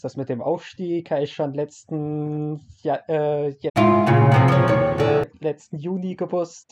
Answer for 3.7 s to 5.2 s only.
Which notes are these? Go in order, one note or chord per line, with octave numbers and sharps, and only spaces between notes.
G#2 E4 F4
A#2 C#3 F4
C3 F3 C4
F3 C#5
D#2 C#5
E2 D3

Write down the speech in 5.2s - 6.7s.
letzten Juni gewusst.